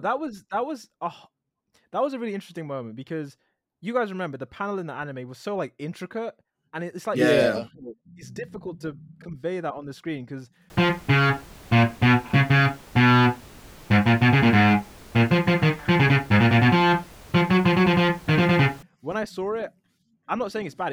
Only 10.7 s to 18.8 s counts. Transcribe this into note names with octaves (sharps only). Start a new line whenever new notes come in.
F3
C#3
A#2
B2
C#3
C#3
B2
G#2
A#2
B2
C#3
A#2
G#2
A#2
F3
F3
D#3
F3
C#3
C#3
G#2
A#2
A#2
B2
F3
F3
F#3
F3
F#3
F3
F3
D#3
F3
F3
C#3